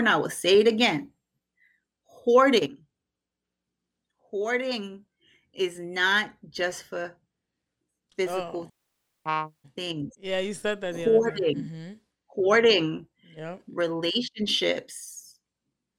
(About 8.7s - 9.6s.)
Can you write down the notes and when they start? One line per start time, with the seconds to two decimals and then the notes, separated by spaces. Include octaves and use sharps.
9.26 D#3